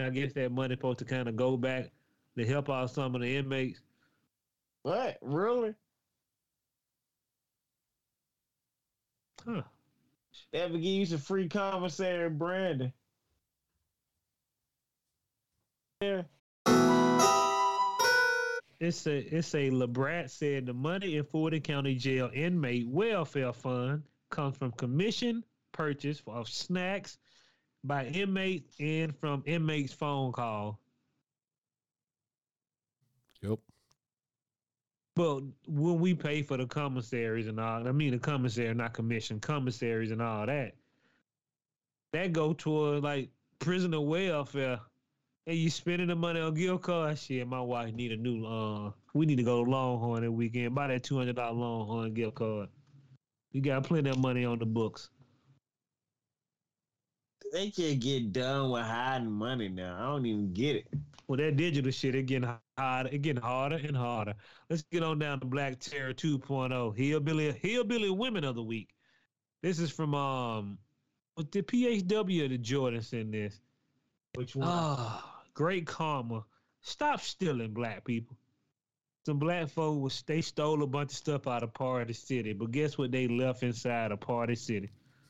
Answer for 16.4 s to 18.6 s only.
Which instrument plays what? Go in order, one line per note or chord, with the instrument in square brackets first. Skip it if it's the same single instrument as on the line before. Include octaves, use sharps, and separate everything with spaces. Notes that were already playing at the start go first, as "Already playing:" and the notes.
[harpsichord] B2 E3 A3
[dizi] B5
[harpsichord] G4 D#5 E5
A#4 B4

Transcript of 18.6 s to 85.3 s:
It's a it's a Labrat said the money in Fulton County Jail inmate welfare fund comes from commission purchase of snacks by inmates and from inmates phone call. Yep. But when we pay for the commissaries and all, I mean the commissary, not commission, commissaries and all that, that go toward like prisoner welfare. And you spending the money on gift card. Shit, my wife need a new. Uh, we need to go to Longhorn that weekend. Buy that two hundred dollar Longhorn gift card. You got plenty of money on the books. They can't get done with hiding money now. I don't even get it. Well, that digital shit, it getting harder, it getting harder and harder. Let's get on down to Black Terror 2.0. Hillbilly, Hillbilly Women of the Week. This is from um, the PHW of the Jordans in this. Which one? Ah, great karma. Stop stealing, black people. Some black folk was they stole a bunch of stuff out of Party City, but guess what? They left inside of Party City.